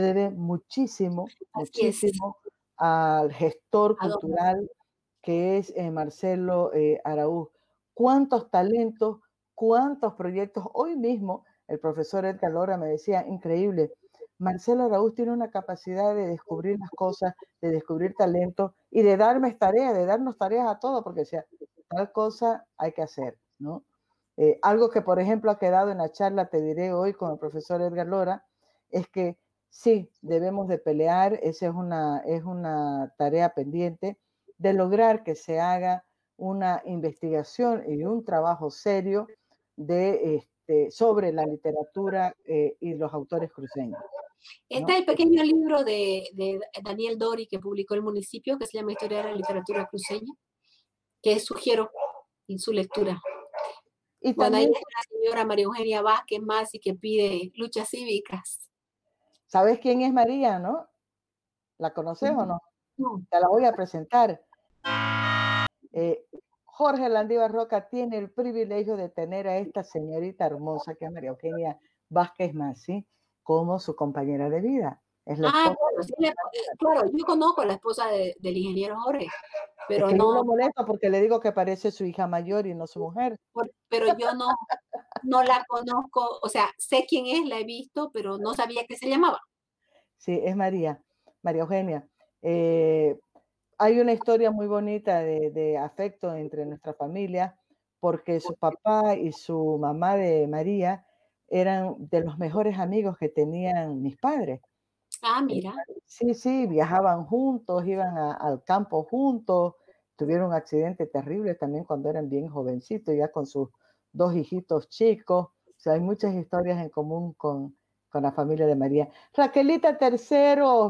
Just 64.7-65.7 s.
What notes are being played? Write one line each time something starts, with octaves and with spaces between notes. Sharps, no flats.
A2 A3 C#4 C5 C6
D#5 D#6